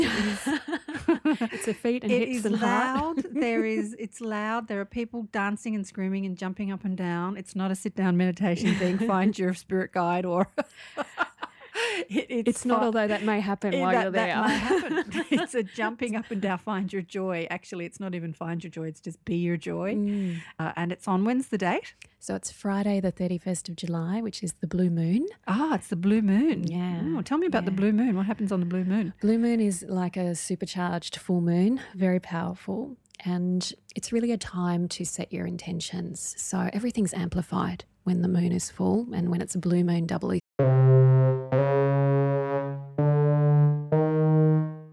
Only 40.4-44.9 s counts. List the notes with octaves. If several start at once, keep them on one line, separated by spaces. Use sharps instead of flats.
C#3
C3
C3
C#3
D3
D#3